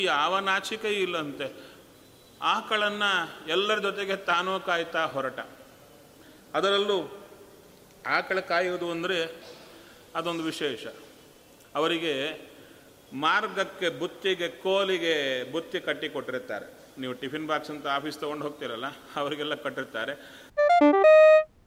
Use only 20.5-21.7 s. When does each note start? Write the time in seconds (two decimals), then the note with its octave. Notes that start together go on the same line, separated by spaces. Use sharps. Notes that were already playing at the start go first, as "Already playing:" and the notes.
20.58 D5
20.69 F5
20.81 D4
20.92 G4
21.04 D#5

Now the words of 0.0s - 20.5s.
ಯಾವ ನಾಚಿಕೆ ಇಲ್ಲಂತೆ. ಆಕಳನ್ನು ಎಲ್ಲರ ಜೊತೆಗೆ ತಾನೂ ಕಾಯ್ತಾ ಹೊರಟ. ಅದರಲ್ಲೂ ಆಕಳ ಕಾಯುವುದು ಅಂದರೆ ಅದೊಂದು ವಿಶೇಷ. ಅವರಿಗೆ ಮಾರ್ಗಕ್ಕೆ, ಬುತ್ತಿಗೆ, ಕೋಲಿಗೆ ಬುತ್ತಿ ಕಟ್ಟಿ ಕೊಟ್ಟಿರ್ತಾರೆ ನೀವು ಟಿಫಿನ್ ಬಾಕ್ಸ್ ಅಂತ ಆಫೀಸ್ ತೊಗೊಂಡು ಹೋಗ್ತಿರಲ್ಲ, ಅವರಿಗೆಲ್ಲ ಕಟ್ಟಿರ್ತಾರೆ.